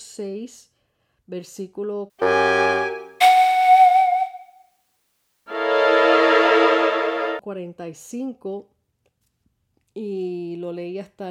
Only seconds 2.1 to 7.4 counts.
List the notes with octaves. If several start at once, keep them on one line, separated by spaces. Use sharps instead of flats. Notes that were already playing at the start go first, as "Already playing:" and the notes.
F#2 G4 G#5
F#5
E4 A4 A#4 C#5 D#5 F5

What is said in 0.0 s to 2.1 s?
6, versículo